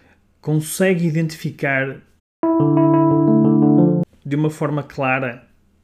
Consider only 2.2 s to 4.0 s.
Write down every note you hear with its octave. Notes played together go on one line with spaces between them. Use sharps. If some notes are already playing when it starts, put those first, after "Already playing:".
E4
D3
E4
E4
D3
A3
D3
D3
F3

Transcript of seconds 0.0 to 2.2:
consegue identificar